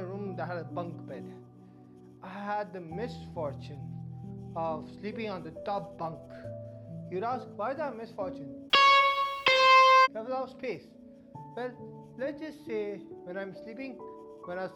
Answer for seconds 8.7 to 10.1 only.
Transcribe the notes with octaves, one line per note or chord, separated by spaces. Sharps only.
C#5
C5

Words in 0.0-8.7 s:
a room that had a bunk bed. I had the misfortune of sleeping on the top bunk. You'd ask, why that misfortune?